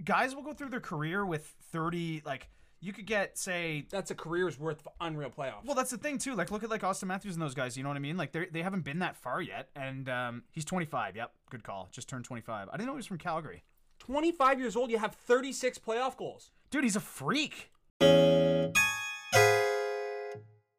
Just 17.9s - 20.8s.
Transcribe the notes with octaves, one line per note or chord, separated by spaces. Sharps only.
E2 C#4
G#5 A5 C#6 D#6
G#4 B4 C5 F5 F#5